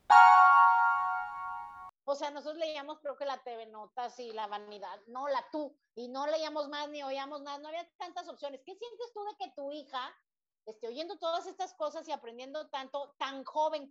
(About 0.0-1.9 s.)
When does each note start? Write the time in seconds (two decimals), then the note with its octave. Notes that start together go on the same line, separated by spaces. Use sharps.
0.10 F#5 G#5 A#5 C#6 F6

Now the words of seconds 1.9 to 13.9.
O sea, nosotros leíamos, creo que la TV Notas y la Vanidad, no la tú, y no leíamos más ni oíamos nada, no había tantas opciones. ¿Qué sientes tú de que tu hija esté oyendo todas estas cosas y aprendiendo tanto, tan joven?